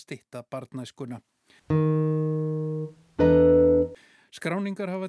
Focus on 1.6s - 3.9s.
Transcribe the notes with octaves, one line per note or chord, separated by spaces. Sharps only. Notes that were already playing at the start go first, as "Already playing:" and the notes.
D#3
E2 D4 A4 B4 D#5 A#5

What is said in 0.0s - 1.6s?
stitta barnæskuna.